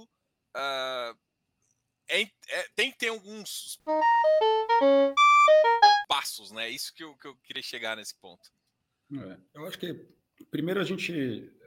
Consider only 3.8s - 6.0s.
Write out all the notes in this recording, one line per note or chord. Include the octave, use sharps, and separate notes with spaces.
D#4
A#5
D#5
A4
A#4
C#4
D6
D#5
A#4
G#5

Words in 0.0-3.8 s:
uh, é, é, tem que ter alguns